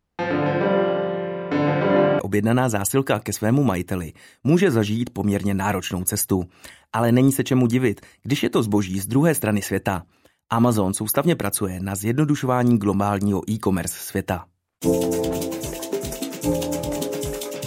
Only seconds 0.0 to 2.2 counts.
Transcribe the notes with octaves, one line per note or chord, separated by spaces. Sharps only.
F3
D3
F3
G3
D3
F3
G3
D3
F3